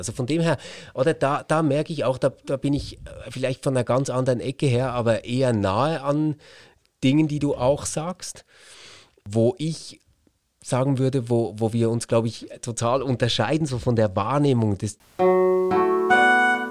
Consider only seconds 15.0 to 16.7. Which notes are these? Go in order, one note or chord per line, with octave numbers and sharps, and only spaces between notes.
F#3
A3 E4 F#4
B3 D5 F#5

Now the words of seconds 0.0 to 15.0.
Also von dem her, oder da, da merke ich auch, da, da bin ich vielleicht von einer ganz anderen Ecke her, aber eher nahe an Dingen, die du auch sagst, wo ich sagen würde, wo, wo wir uns, glaube ich, total unterscheiden, so von der Wahrnehmung des,